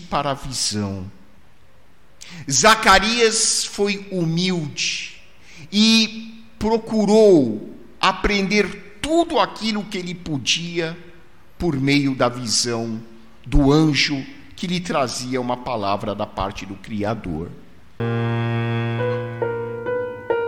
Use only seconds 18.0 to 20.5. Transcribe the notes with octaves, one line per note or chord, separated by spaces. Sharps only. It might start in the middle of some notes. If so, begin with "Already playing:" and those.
Already playing: A#2 G4 A#4
B4
A#4
B4
A#4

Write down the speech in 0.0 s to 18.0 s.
para a visão. Zacarias foi humilde e procurou aprender tudo aquilo que ele podia por meio da visão do anjo que lhe trazia uma palavra da parte do Criador.